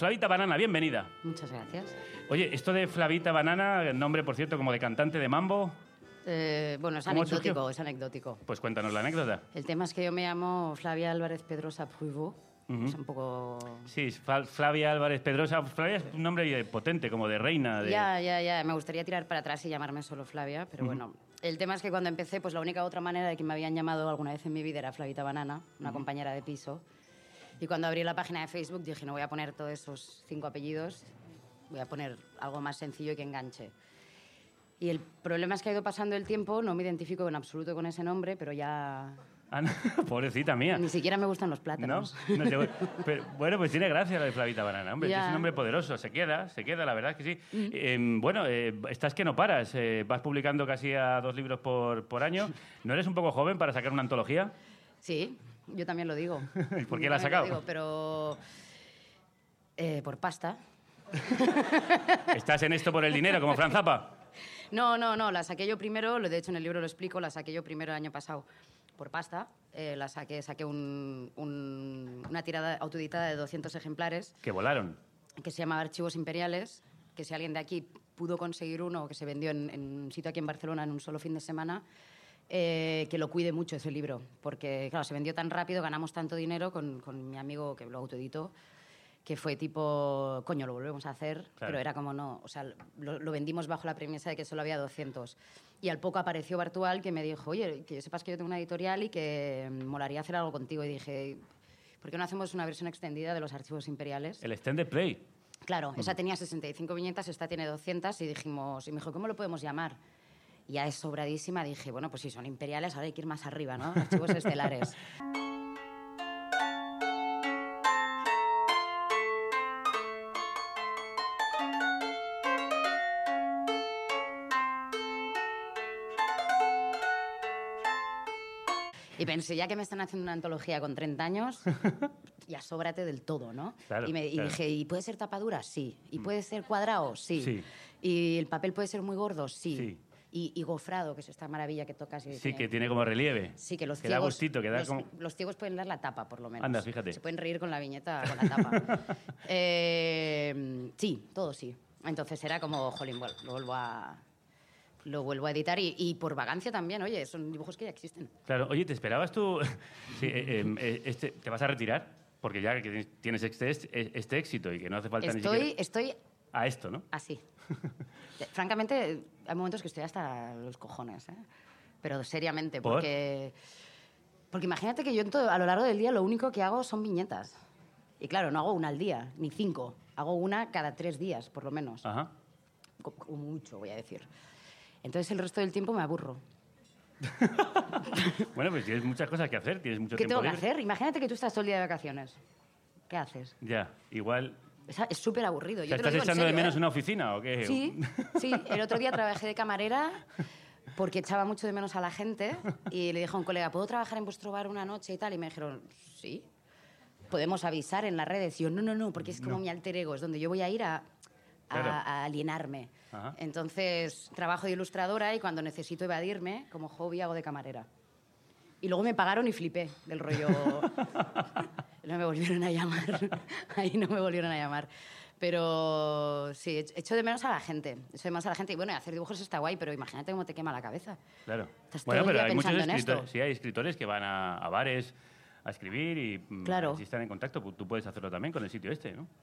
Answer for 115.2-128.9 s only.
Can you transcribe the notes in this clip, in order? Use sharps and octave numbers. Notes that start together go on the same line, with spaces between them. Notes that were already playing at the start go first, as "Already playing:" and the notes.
Already playing: C#4 F4
A4 C#6
C#4
F4
F#5
C#4 A5
A4 F#5
C#4
C4 A5
A3 A#5
F4 C6
A3 C#6
C4
D#6
A3 C#6
F4 C#6
C#6
A3 C6
C#6
F#4 C6
A5
D#5
C#4 F5
A5
F#5
A4 F5
C#4 C5
C#5
D#5
F#4 F5
C#4
A4
C#4
C4
A4
F#4
A3
C4 A5
F#5
F5
F#5
A4
F5
F#4 F#5
A3
C4 A5
A4
F4 C#6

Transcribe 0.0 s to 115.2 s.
Flavita Banana, bienvenida. Muchas gracias. Oye, esto de Flavita Banana, nombre, por cierto, como de cantante de mambo, Eh, bueno, es ¿Cómo anecdótico, surgió? es anecdótico. pues cuéntanos la anécdota. El tema es que yo me llamo Flavia Álvarez Pedrosa Pruivo. Es un poco... Sí, Fla- Flavia Álvarez Pedrosa. Flavia es un nombre potente, como de reina. De... Ya, ya, ya. Me gustaría tirar para atrás y llamarme solo Flavia, pero bueno. El tema es que cuando empecé, pues la única otra manera de que me habían llamado alguna vez en mi vida era Flavita Banana, una compañera de piso. Y cuando abrí la página de Facebook dije, no voy a poner todos esos cinco apellidos, voy a poner algo más sencillo y que enganche. Y el problema es que ha ido pasando el tiempo, no me identifico en absoluto con ese nombre, pero ya Ah, no, pobrecita mía. ni siquiera me gustan los ¿No? plátanos. No sé, pero, bueno, pues tiene gracia la de Flavita Banana, hombre. Es un nombre poderoso, se queda, se queda, la verdad que sí. Eh, bueno, eh, estás que no paras, eh, vas publicando casi a dos libros por, por año. ¿No eres un poco joven para sacar una antología? Sí, yo también lo digo. ¿Y por qué Yo la has sacado? digo, pero eh, por pasta. ¿Estás en esto por el dinero, como Fran Zappa? No, no, no, la saqué yo primero, lo- de hecho en el libro lo explico, la saqué yo primero el año pasado por pasta. Eh, la saqué, saqué un- un- una tirada autoeditada de 200 ejemplares Que volaron. que se llamaba Archivos Imperiales, que si alguien de aquí pudo conseguir uno, que se vendió en, en un sitio aquí en Barcelona en un solo fin de semana, eh, que lo cuide mucho ese libro, porque claro, se vendió tan rápido, ganamos tanto dinero con, con mi amigo que lo autoeditó, que fue tipo, coño, lo volvemos a hacer, pero era como no, o sea, lo, lo vendimos bajo la premisa de que solo había 200. Y al poco apareció Bartual que me dijo, oye, que sepas que yo tengo una editorial y que mm, molaría hacer algo contigo. Y dije, ¿por qué no hacemos una versión extendida de los archivos imperiales? El extended play. Claro, esa tenía 65 viñetas, esta tiene 200 y dijimos, y me dijo, ¿cómo lo podemos llamar? Y ya es sobradísima, dije, bueno, pues si son imperiales, ahora hay que ir más arriba, ¿no? Archivos estelares.